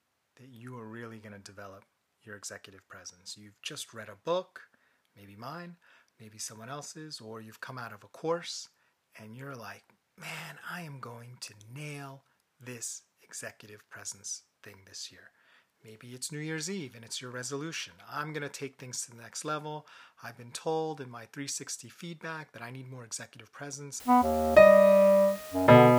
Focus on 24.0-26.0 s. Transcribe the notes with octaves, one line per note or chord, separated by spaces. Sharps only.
B3
D#2
G3 D#5
F#2
B2 D3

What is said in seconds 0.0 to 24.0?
that you are really going to develop your executive presence. You've just read a book, maybe mine, maybe someone else's, or you've come out of a course and you're like, man, I am going to nail this executive presence thing this year. Maybe it's New Year's Eve and it's your resolution. I'm going to take things to the next level. I've been told in my 360 feedback that I need more executive presence.